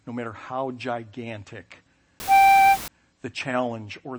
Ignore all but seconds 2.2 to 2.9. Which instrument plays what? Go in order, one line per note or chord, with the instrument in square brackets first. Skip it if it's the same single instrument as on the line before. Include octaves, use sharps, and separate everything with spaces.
[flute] G5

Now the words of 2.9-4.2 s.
the challenge or